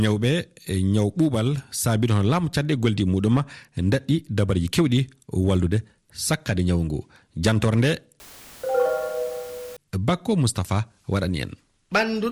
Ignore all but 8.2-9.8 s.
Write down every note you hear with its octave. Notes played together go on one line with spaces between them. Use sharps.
C5
G5
B4
C#6
D#5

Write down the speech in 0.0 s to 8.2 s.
ñawɓe e ñaw ɓuuɓal saabiɗo hono laamu cadde goldi muɗum daɗɗi dabareji kewɗi wallude sakkade ñaw ngu jantorde